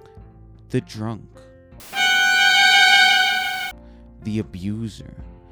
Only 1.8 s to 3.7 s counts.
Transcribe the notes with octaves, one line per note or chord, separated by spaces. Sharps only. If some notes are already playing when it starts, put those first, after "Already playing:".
F#5 G5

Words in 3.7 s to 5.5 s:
the abuser,